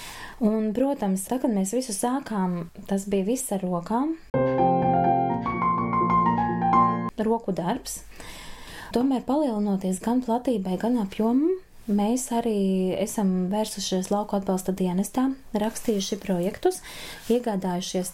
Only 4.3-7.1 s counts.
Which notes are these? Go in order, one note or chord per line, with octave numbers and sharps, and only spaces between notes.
C3 C5
F3 G5
C3 G5
F5
F3 G5
A#2 A#5
C#6
F3
C6
A#2 C#6
C6
F3
C6
A#2 A#5
G#5
F3
G5
A#2 C6